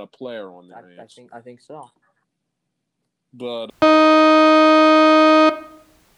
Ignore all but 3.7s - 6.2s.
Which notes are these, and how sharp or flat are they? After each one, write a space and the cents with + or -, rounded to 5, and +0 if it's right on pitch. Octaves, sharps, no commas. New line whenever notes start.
D#4 +5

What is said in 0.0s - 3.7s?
a player on their I, hands. I think I think so. But